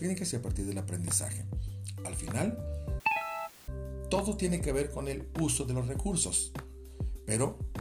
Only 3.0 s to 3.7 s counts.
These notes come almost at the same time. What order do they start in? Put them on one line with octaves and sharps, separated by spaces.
A5 G#5 E5 E6